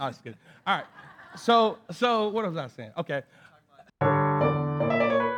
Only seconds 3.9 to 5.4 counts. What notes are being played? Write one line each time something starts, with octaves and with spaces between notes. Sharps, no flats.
G2 D3 C#5
E2 D3 D5
A#2 D5
E5
D5
C#5
B4